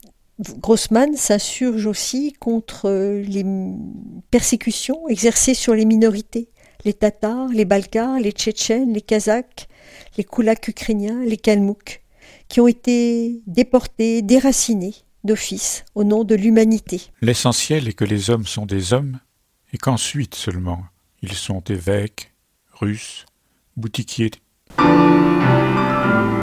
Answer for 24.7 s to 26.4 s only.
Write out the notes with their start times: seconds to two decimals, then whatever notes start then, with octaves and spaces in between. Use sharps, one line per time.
24.78 E2 D3 F3 D6
25.40 C2 C3 G3
25.77 D6
25.90 E6
26.03 A2 G3 F6